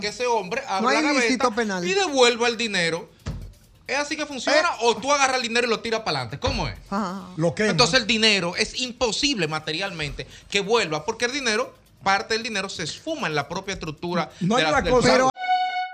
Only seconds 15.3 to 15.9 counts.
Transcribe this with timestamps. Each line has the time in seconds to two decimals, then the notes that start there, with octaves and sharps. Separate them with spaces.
15.40 F#5